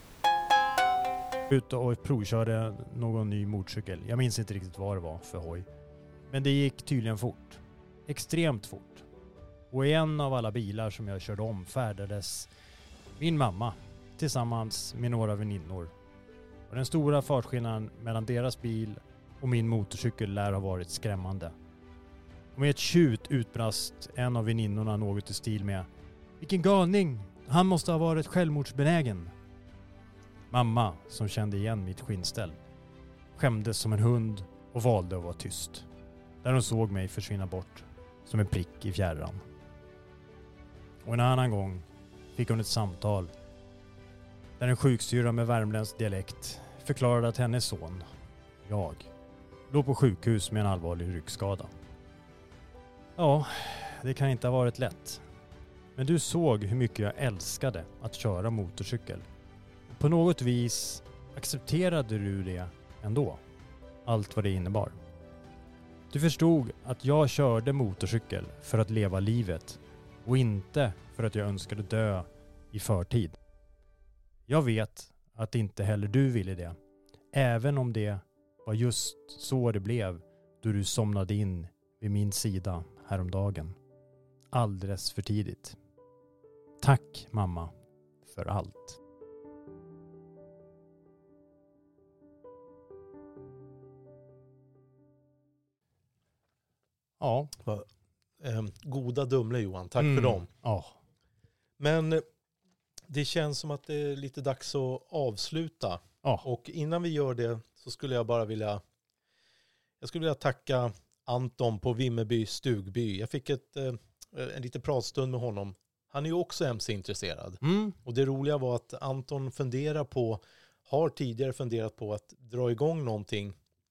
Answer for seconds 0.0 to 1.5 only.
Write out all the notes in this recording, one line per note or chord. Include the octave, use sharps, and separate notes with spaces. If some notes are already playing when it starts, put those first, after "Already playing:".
F3 G#5
C4 G#5
C3 F#5
C4
C4